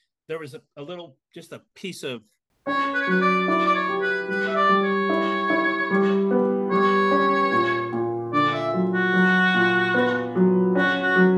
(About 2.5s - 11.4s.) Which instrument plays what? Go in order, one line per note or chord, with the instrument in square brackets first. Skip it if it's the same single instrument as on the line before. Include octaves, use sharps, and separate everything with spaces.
[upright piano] C#4 [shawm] C#5
[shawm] B4
C#5
[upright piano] F#3 [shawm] B4
[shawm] D5
[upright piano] E4 [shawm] D5
[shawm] D5
C#5
[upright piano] G4
[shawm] B4
[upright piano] G3 [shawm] B4
[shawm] E5
D5
[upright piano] G3
[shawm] C#5
[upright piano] E4
E4
G3
B3
[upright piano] G3 [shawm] C#5
[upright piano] C#4
A#2
A#2
[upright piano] D3 [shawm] D5
[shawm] E5
[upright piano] F#3
[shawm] F#4
[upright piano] F#3
A#2
B3
F#3
[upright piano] C#4 [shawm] F#4
[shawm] F#4
[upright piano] F#3